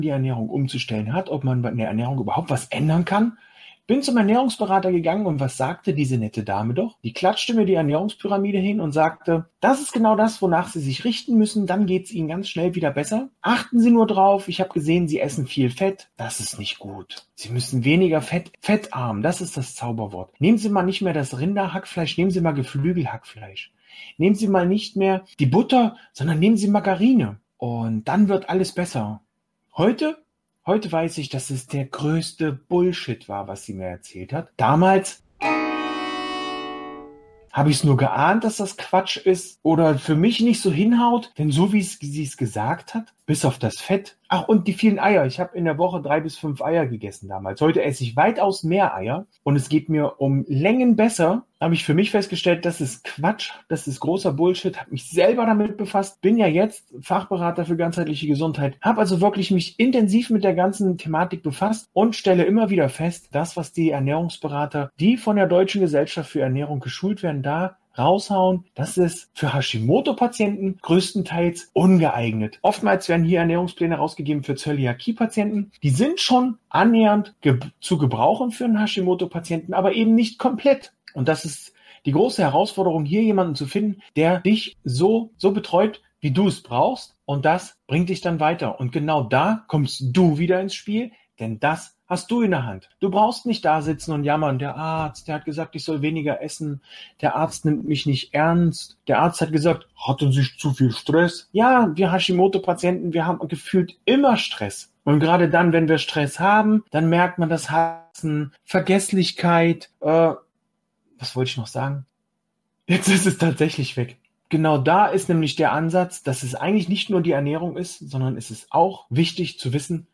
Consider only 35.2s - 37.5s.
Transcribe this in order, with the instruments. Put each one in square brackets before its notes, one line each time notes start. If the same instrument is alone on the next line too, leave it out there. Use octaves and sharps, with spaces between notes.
[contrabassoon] D3 [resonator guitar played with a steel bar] B3 D#4 [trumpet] F#4 [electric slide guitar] A4 E5 G#5